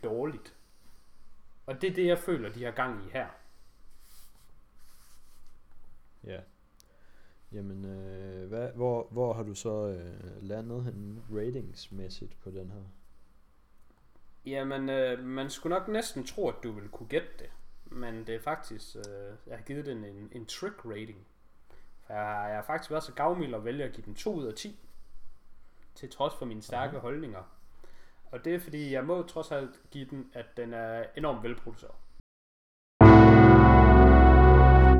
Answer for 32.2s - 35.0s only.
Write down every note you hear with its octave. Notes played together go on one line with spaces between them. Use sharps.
C2 A2 F#4